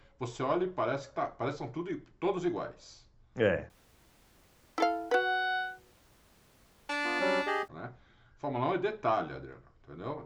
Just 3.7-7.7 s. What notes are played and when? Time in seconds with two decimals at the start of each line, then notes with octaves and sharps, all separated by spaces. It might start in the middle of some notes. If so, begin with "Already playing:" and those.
4.78 E4 A4 F5
5.11 F#4 B4 F#5
6.89 D4
7.04 B3 F4
7.20 F#3 G3 C#4
7.47 G4 G#4 D#5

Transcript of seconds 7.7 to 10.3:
Né? Fórmula 1 é detalhe, Adriano. Entendeu?